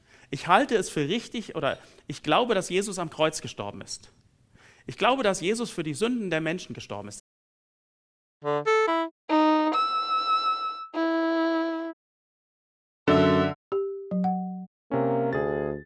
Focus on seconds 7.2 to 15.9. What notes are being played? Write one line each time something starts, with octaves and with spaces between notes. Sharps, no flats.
D3
A4
E4
D#4
E6
E4
F#2 D3 A4 E5
G4
F#3
F#5
C3 A#3 C#4
D2 G#4 A6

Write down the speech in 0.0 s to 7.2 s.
Ich halte es für richtig oder ich glaube, dass Jesus am Kreuz gestorben ist. Ich glaube, dass Jesus für die Sünden der Menschen gestorben ist.